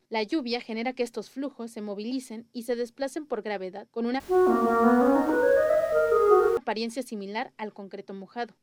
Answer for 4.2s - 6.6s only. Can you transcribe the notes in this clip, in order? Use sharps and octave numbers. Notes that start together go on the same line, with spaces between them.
F#4
A#3
A#3
B3
C#4
D#4
B4
C#5
D#5
E5
D#5
A#4
G#4
F#4
A#4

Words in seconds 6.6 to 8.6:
apariencia similar al concreto mojado.